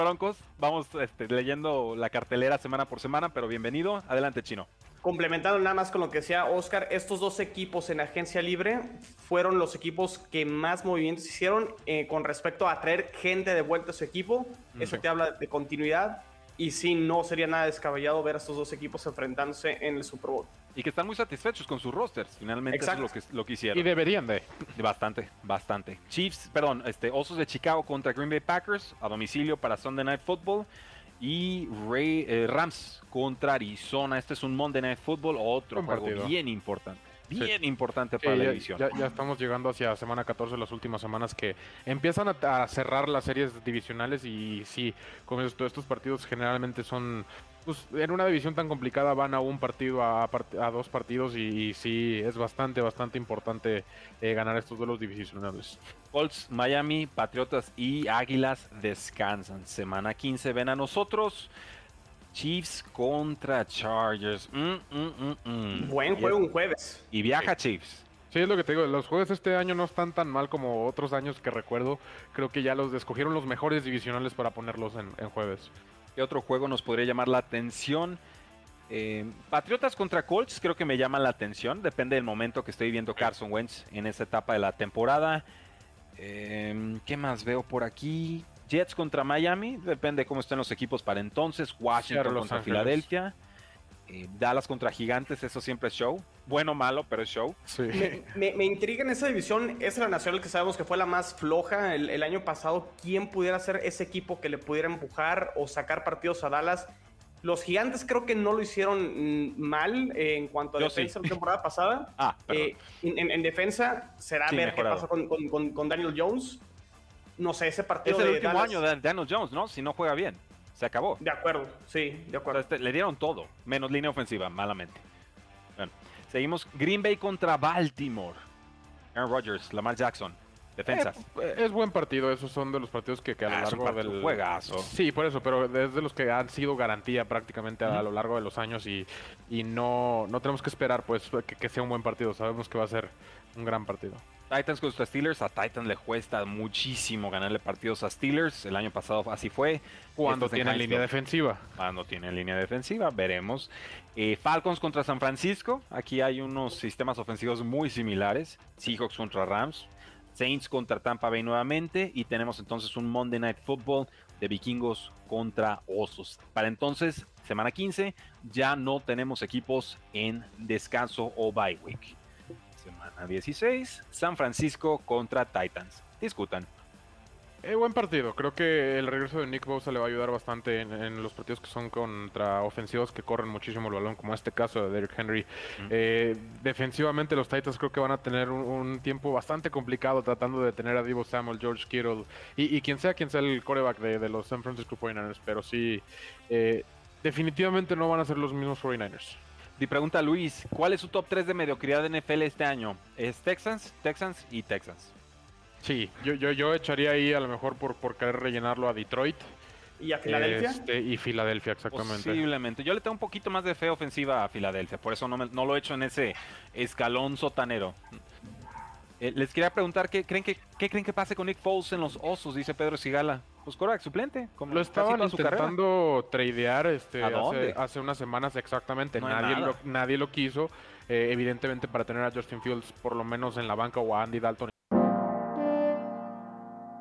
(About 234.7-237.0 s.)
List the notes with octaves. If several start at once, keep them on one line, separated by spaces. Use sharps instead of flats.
C2 A#2 F3 C4
D4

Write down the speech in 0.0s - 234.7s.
Broncos. Vamos este, leyendo la cartelera semana por semana, pero bienvenido. Adelante, Chino. Complementando nada más con lo que decía Oscar, estos dos equipos en agencia libre fueron los equipos que más movimientos hicieron eh, con respecto a traer gente de vuelta a su equipo. Eso te habla de continuidad. Y sí, no sería nada descabellado ver a estos dos equipos enfrentándose en el Super Bowl. Y que están muy satisfechos con sus rosters. Finalmente eso es lo que, lo que hicieron. Y deberían de. Bastante, bastante. Chiefs, perdón, este, Osos de Chicago contra Green Bay Packers a domicilio para Sunday Night Football. Y Ray, eh, Rams contra Arizona. Este es un Monday Night Football, otro juego bien importante bien importante para la edición. Ya, estamos llegando hacia semana 14, las últimas semanas que empiezan a, cerrar las series divisionales y sí, con todos estos partidos generalmente son, pues en una división tan complicada van a un partido, a, a dos partidos y, sí, es bastante, bastante importante eh, ganar estos duelos divisionales. Colts, Miami, Patriotas y Águilas descansan. Semana 15 ven a nosotros. Chiefs contra Chargers. Mm, mm, mm, Buen juego un jueves. Y viaja Chiefs. Sí, es lo que te digo. Los jueves este año no están tan mal como otros años que recuerdo. Creo que ya los escogieron los mejores divisionales para ponerlos en, jueves. ¿Qué otro juego nos podría llamar la atención? Eh, Patriotas contra Colts creo que me llama la atención. Depende del momento que estoy viendo Carson Wentz en esta etapa de la temporada. Eh, ¿Qué más veo por aquí? Jets contra Miami, depende de cómo estén los equipos para entonces. Washington contra Filadelfia. Eh, Dallas contra Gigantes, eso siempre es show. Bueno o malo, pero es show. Me, intriga en esa división. Es la nacional que sabemos que fue la más floja el, año pasado. ¿Quién pudiera ser ese equipo que le pudiera empujar o sacar partidos a Dallas? Los gigantes creo que no lo hicieron mm, mal en cuanto a defensa la temporada pasada. Ah, eh, en, defensa será ver qué pasa con Daniel Jones no sé, ese partido. Es el último año de Daniel Jones, ¿no? Si no juega bien. Se acabó. De acuerdo, sí, de acuerdo. Este, le dieron todo, menos línea ofensiva, malamente. Bueno, seguimos. Green Bay contra Baltimore. Aaron Rodgers, Lamar Jackson. Defensas. Eh, es buen partido, esos son de los partidos que, a lo ah, largo del juegazo. Sí, por eso, pero es de los que han sido garantía prácticamente a, lo largo de los años y, y no, no tenemos que esperar pues que, sea un buen partido. Sabemos que va a ser un gran partido. Titans contra Steelers, a Titans le cuesta muchísimo ganarle partidos a Steelers. El año pasado así fue. Cuando tiene línea defensiva. Cuando tiene línea defensiva, veremos. Eh, Falcons contra San Francisco. Aquí hay unos sistemas ofensivos muy similares. Seahawks contra Rams. Saints contra Tampa Bay nuevamente. Y tenemos entonces un Monday Night Football de vikingos contra osos. Para entonces, semana 15, ya no tenemos equipos en descanso o bye week. Semana 16, San Francisco contra Titans. Discutan. Eh, buen partido. Creo que el regreso de Nick Bosa le va a ayudar bastante en, los partidos que son contra ofensivos que corren muchísimo el balón, como este caso de Derrick Henry. Eh, defensivamente los Titans creo que van a tener un, tiempo bastante complicado tratando de tener a Divo Samuel, George Kittle y, quien sea quien sea el coreback de, los San Francisco 49ers. Pero sí, eh, definitivamente no van a ser los mismos 49ers. Y pregunta Luis, ¿cuál es su top 3 de mediocridad de NFL este año? Es Texans, Texans y Texans. Sí, yo, yo, yo echaría ahí a lo mejor por, por querer rellenarlo a Detroit. ¿Y a Filadelfia? Este, y Filadelfia, exactamente. Posiblemente. Yo le tengo un poquito más de fe ofensiva a Filadelfia, por eso no, no lo he hecho en ese escalón sotanero. Eh, les quería preguntar, ¿qué creen, que, ¿qué creen que pase con Nick Foles en los Osos? Dice Pedro Sigala. Pues coreback suplente. Como lo estaban intentando tradear este, hace, unas semanas exactamente. nadie, lo, nadie lo quiso. Eh, evidentemente para tener a Justin Fields por lo menos en la banca o a Andy Dalton